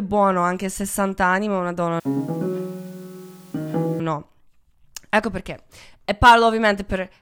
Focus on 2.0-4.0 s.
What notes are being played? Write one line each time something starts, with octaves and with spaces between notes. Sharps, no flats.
C#3
D#3
E3
F#3
D#3
E3